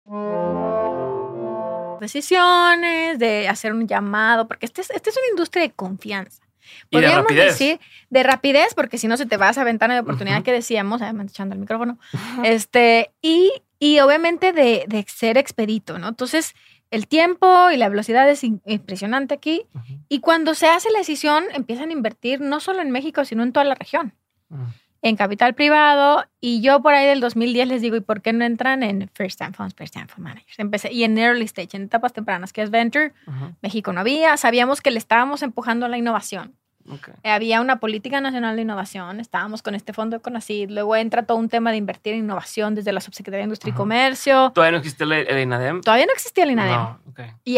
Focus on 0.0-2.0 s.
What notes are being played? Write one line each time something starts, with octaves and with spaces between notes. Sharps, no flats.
G#3
F3
F2
A3
F3
C3
A#2
A#2
A3
F3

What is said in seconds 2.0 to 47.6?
decisiones, de hacer un llamado, porque este es, este es una industria de confianza. Podríamos de rapidez. decir de rapidez, porque si no se te va a esa ventana de oportunidad que decíamos, además echando el micrófono, este, y, y obviamente de, de, ser expedito, ¿no? Entonces, el tiempo y la velocidad es impresionante aquí. Y cuando se hace la decisión, empiezan a invertir no solo en México, sino en toda la región. En capital privado. Y yo por ahí del 2010 les digo, ¿y por qué no entran en First Time Funds, First Time Fund Managers? Empecé, y en Early Stage, en etapas tempranas, que es Venture. México no había. Sabíamos que le estábamos empujando a la innovación. Eh, había una política nacional de innovación, estábamos con este fondo de CONACYT, luego entra todo un tema de invertir en innovación desde la Subsecretaría de Industria y Comercio. ¿Todavía no existía el, INADEM? Todavía no existía el INADEM. Y